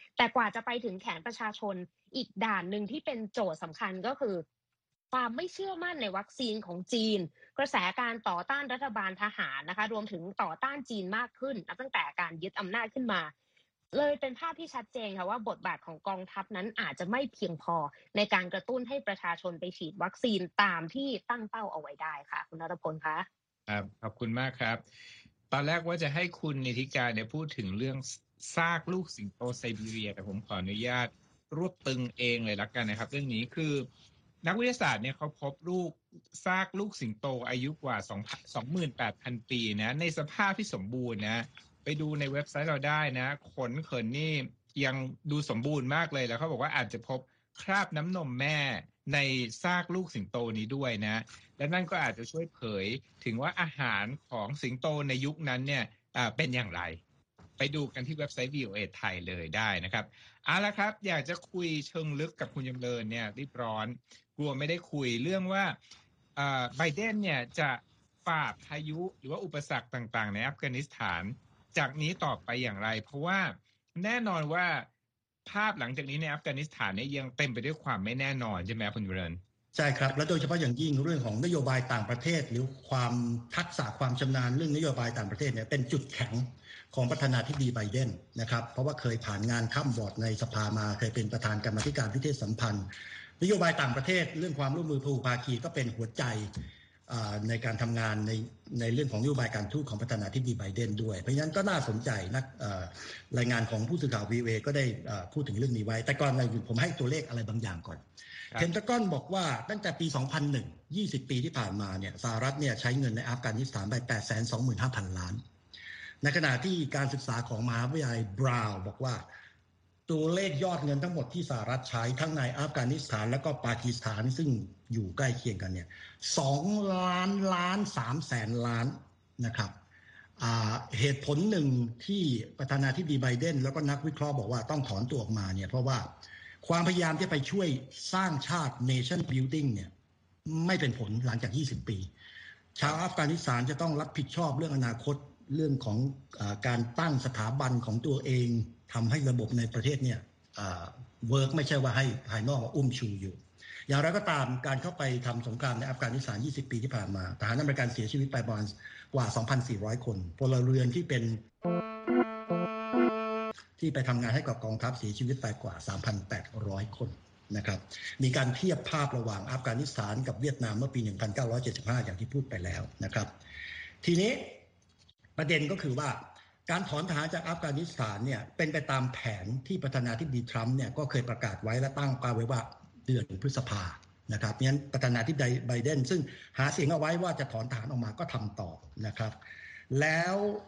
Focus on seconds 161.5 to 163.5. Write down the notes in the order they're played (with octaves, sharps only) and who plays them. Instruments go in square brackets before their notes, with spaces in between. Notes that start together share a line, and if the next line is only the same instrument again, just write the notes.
[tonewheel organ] F3 [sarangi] A3
[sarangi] A3 [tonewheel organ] B3 F4
[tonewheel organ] F3 [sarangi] A3
[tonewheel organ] B3 F4